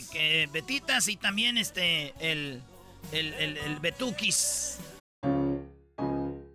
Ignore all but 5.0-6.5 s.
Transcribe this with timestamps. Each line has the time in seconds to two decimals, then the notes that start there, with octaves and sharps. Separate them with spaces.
5.23 C#2 C#3 F3 C#5 F5
5.98 C#2 C#3 F3 D#5 G#5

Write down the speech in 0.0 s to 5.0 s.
eh, que Betitas y también este el, el, el, el Betukis.